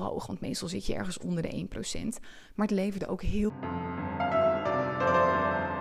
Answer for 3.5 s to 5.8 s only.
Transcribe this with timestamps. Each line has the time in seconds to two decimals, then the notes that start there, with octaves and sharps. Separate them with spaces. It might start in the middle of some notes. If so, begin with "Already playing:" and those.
Already playing: G1 C3
3.63 F2
3.97 G1
4.20 F5
4.32 G1 E5
4.65 C3 D5
5.00 F2 C5
5.07 D5
5.14 C5
5.34 G1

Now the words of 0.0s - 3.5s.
hoog, want meestal zit je ergens onder de 1%. Maar het leverde ook heel